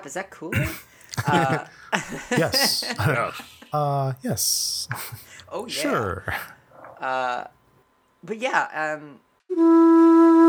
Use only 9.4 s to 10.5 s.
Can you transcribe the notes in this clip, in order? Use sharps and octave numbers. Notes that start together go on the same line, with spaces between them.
F#4
E4